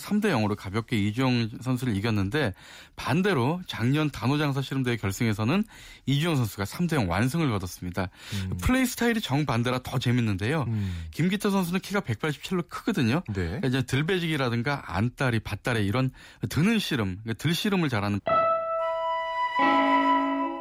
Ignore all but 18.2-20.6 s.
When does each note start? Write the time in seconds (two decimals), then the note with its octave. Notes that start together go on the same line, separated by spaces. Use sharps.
18.27 E5 E6
18.80 B5
19.59 C#4 E4